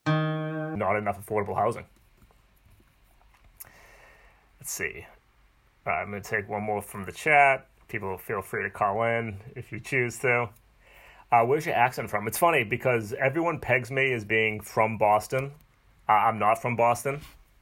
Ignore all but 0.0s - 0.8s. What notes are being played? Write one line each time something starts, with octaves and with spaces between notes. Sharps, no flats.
D#3